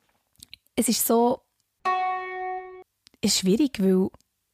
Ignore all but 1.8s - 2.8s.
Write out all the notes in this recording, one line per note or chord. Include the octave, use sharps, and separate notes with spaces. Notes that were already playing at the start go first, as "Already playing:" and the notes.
F#4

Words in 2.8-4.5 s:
ist schwierig, weil,